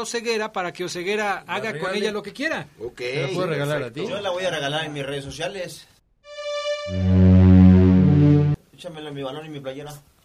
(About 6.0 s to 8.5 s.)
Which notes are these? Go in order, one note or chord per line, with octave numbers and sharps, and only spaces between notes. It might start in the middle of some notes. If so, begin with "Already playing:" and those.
D5
F#2
D3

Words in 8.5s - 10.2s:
Échamelo en mi balón y mi playera.